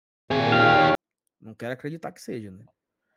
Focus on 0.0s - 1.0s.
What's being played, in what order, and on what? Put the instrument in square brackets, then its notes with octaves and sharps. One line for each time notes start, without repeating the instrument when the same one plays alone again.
[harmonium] A#2 [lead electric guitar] C4 G#4
[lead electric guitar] D#3 G4 [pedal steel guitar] F5
[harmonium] B2 C#5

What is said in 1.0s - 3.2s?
Não quero acreditar que seja, né?